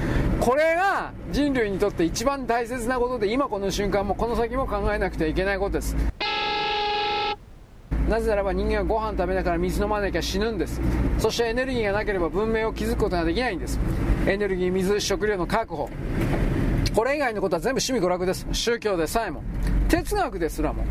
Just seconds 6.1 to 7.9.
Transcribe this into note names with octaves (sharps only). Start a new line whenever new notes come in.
G#4 A4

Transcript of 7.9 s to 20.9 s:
なぜならば人間はご飯食べながら水飲まなきゃ死ぬんです。そしてエネルギーがなければ文明を築くことができないんです。エネルギー水食料の確保。これ以外のことは全部趣味娯楽です。宗教でさえも。哲学ですらも。